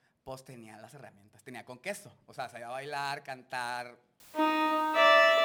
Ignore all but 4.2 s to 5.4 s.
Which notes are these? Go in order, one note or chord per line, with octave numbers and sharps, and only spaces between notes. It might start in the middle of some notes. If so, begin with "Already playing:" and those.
D#4
D5 E5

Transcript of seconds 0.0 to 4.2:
pues tenía las herramientas, tenía con queso, o sea, sabía bailar, cantar,